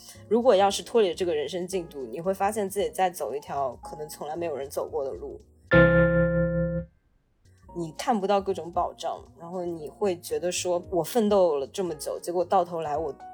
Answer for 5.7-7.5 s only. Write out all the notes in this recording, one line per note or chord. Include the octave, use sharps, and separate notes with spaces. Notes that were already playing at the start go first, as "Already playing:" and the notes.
C2 E3 C5 F6 A6